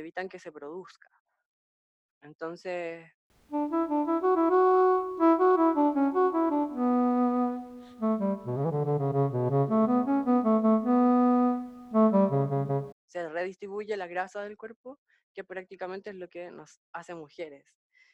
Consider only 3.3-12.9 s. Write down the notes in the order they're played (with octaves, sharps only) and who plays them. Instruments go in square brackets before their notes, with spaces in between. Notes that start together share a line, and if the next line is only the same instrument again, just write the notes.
[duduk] D4
E4
D4
E4
F#4
E4
F#4
E4
F#4
E4
D4
C#4
F#4
E4
D4
B3
A3
G3
B2
C#3
E3
D3
D3
C#3
C#3
B2
C#3
A3
B3
C#4
B3
A3
A3
B3
A3
G3
C#3
C#3
C#3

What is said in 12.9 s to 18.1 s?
se redistribuye la grasa del cuerpo que prácticamente es lo que nos hace mujeres,